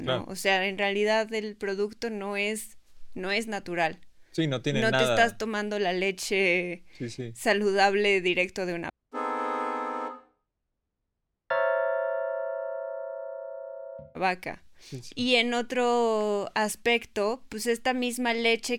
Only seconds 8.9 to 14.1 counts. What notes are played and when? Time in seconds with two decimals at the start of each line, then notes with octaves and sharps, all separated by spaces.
9.14 B3 C4 D#4 G#4 A4
11.50 C5 C#5 E5 A#5 F6 A6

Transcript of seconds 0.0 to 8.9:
¿no? O sea, en realidad el producto no es, no es natural. Sí, no tiene no nada. No te estás tomando la leche saludable directo de una